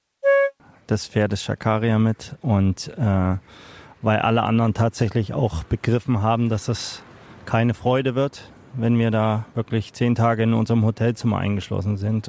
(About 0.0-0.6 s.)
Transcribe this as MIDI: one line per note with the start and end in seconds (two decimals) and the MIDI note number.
0.24 0.45 73